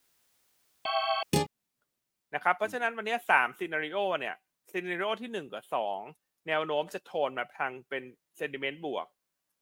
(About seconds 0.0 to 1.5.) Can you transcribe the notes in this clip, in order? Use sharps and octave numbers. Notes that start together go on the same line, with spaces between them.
E5 G5 C#6
D4 G#4